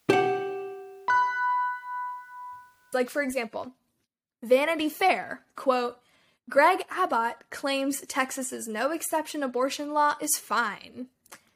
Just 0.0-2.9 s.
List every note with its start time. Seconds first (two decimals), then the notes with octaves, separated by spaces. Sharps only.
0.10 G4 F#5 E7
1.08 B5 F#6